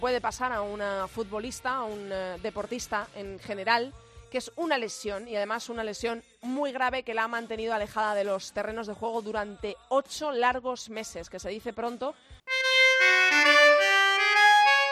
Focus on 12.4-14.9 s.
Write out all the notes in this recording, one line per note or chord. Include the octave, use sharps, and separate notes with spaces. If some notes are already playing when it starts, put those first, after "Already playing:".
C5
C5
F#4
D4
D5
G4
G#4
G#5
C#5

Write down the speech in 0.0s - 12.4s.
puede pasar a una futbolista, a un deportista en general que es una lesión y además una lesión muy grave que la ha mantenido alejada de los terrenos de juego durante ocho largos meses, que se dice pronto,